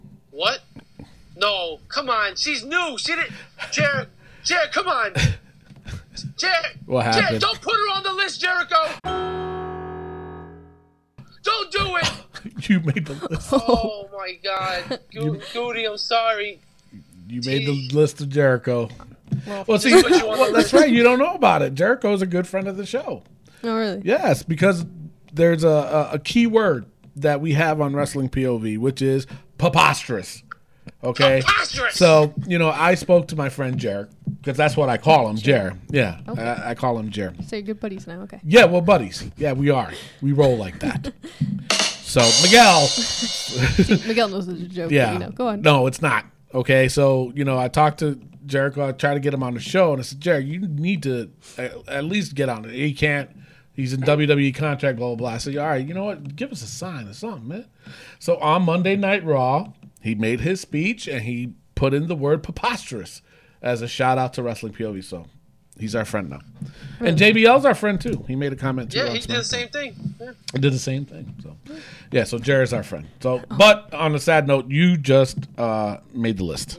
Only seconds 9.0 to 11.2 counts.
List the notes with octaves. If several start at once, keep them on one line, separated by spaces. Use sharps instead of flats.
E1 F#4 E6 G7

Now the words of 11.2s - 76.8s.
Don't do it. You made the list. Oh my God, Go- Goody, I'm sorry. You made the list of Jericho. Well, Well, see, put you on well, that's right. You don't know about it. Jericho's a good friend of the show. oh really? Yes, because there's a, a, a key word that we have on Wrestling POV, which is preposterous. Okay. Preposterous! So, you know, I spoke to my friend Jer, because that's what I call him, Jer. Yeah, I, I call him Jer. So you're good buddies now, okay. Yeah, well, buddies. Yeah, we are. We roll like that. So, Miguel. Miguel knows it's a joke. Yeah. But, you know, go on. No, it's not. Okay, so you know, I talked to Jericho. I tried to get him on the show, and I said, Jericho, you need to at, at least get on it. He can't. He's in WWE contract, blah blah blah. I said, all right, you know what? Give us a sign or something, man. So on Monday Night Raw, he made his speech and he put in the word preposterous as a shout out to Wrestling POV. So he's our friend now, and JBL's our friend too. He made a comment too. Yeah, he did the same thing. Yeah. I did the same thing. So, yeah. So Jared's our friend. So, but on a sad note, you just uh, made the list.